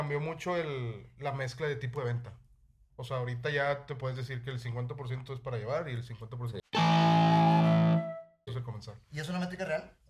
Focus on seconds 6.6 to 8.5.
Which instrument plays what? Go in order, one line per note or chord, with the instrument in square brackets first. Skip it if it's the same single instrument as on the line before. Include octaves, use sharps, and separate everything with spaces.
[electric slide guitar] E3 A3 A4 [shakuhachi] G#5
[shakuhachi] E5